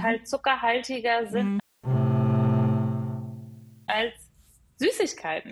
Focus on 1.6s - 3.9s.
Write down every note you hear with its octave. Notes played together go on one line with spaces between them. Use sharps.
A2 C3